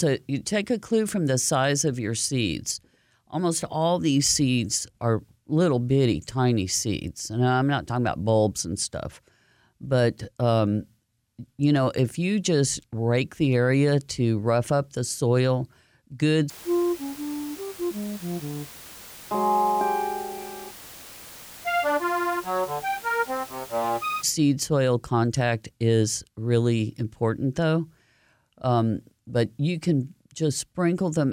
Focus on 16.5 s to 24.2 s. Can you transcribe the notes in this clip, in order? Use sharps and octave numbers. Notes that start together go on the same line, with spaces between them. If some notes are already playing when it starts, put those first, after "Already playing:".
F4
C#4
D4
G4
F4
G#3
F3
D3
F#3 G#3
G4 G5
F5
D4
F4
F#3
D3
G5
A#4
C4
C3
A#2
D#6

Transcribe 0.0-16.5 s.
a you take a clue from the size of your seeds. Almost all these seeds are little bitty, tiny seeds, and I'm not talking about bulbs and stuff, but um, you know, if you just rake the area to rough up the soil, good